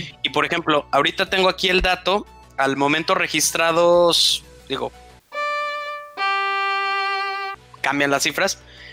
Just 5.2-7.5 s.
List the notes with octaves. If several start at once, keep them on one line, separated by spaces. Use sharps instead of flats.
D5
G4